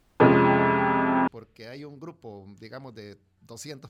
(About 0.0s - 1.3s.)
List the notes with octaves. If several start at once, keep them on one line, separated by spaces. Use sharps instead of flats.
F2 C3 F3 G#3 C#4